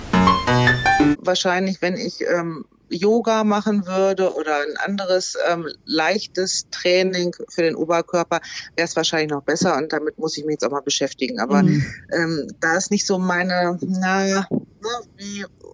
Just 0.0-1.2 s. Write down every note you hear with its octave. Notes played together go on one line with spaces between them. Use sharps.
F#2
C6
B2
A6
G5
D3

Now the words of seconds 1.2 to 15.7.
wahrscheinlich, wenn ich ähm, Yoga machen würde oder ein anderes ähm, leichtes Training für den Oberkörper, wäre es wahrscheinlich noch besser und damit muss ich mich jetzt auch mal beschäftigen. Aber mhm. ähm, da ist nicht so meine, na, na, wie